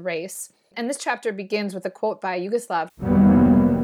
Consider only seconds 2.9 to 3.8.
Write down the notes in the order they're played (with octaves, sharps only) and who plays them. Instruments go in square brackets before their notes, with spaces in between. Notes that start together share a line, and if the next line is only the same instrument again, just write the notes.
[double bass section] F1 D#3 F#3 G3 A#3 B3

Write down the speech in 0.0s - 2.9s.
Race. And this chapter begins with a quote by Yugoslav